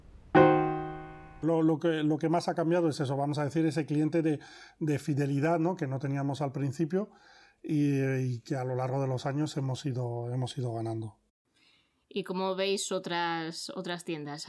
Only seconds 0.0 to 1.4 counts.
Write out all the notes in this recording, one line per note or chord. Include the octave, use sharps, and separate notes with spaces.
D#3 F#4 C5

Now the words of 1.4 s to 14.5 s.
lo, que, lo que más ha cambiado es eso, vamos a decir, ese cliente de, de fidelidad ¿no? que no teníamos al principio y, que a lo largo de los años hemos ido, hemos ido ganando. ¿Y cómo veis otras, otras tiendas?